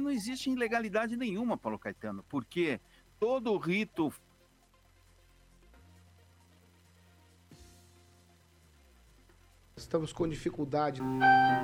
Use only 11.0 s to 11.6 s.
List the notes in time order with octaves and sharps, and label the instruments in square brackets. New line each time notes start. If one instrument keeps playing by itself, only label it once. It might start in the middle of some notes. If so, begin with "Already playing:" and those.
Already playing: [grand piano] C3
[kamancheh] G5
[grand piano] B2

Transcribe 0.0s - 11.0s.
não existe ilegalidade nenhuma, Paulo Caetano, porque todo o rito Estamos com dificuldade